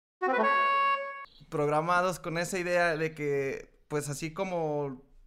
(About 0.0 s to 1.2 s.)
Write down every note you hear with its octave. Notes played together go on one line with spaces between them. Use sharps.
F#4
C4
B4
A3
C#5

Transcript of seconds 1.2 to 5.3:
programados con esa idea de que, pues así como